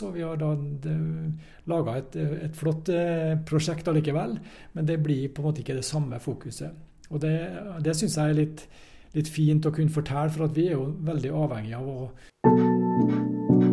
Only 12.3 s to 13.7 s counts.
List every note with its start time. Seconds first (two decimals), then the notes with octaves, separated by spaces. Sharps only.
12.44 B2 F#3 B3 A4 A5
12.96 B2 A3 D4
13.49 B2 F#3 D4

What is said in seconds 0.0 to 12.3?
Og vi har da laga et, et, flott eh, prosjekt allikevel, men det blir på en måte ikke det samme fokuset. Og det, det syns jeg er litt litt fint å kunne fortelle, for at vi er jo veldig avhengig av å